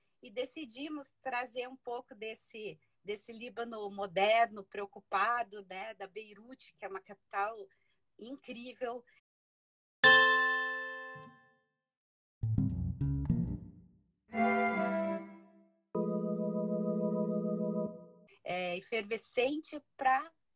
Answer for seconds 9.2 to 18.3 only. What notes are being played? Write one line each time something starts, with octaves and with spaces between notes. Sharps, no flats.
C4 A4 C6 A6
A2
A2 D3 G3 C4
B1 F2
C#2 C#3
B2 E3 F3 A#3
B1 G2
A3 G4 B4 F5
G3 E4
F3 G#3 A3 B4 D#5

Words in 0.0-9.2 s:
e decidimos trazer um pouco desse desse Líbano moderno, preocupado, né, da Beirute, que é uma capital incrível,